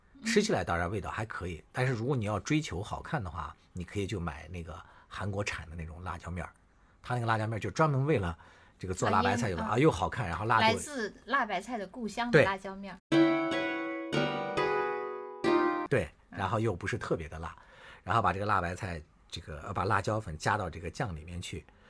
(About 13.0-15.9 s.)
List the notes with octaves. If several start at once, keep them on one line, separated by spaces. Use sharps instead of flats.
E4 C#5 F#5 G5
B4 C#5 F#5
G3 B3 A#4 F#5
F#4 G#4 B4
D#4 F4 G4